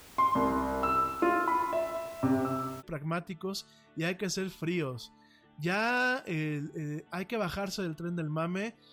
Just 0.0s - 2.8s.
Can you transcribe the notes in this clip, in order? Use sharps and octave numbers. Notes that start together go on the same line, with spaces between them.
C6
C2
E6
F4
B5
E5
C3
E6